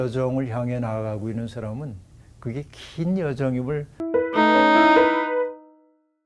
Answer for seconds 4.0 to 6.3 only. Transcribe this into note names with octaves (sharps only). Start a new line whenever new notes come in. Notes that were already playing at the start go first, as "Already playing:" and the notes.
Already playing: E4
B4
A3 D#4
C#4
E4
B4